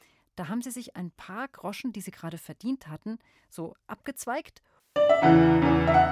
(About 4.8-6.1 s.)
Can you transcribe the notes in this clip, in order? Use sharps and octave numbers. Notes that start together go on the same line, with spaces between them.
D5
E5
E2 C#3 E3 F#5
E2 C#3 E3
E5
F#5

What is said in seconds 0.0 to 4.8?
da haben sie sich ein paar Groschen, die sie gerade verdient hatten, so abgezweigt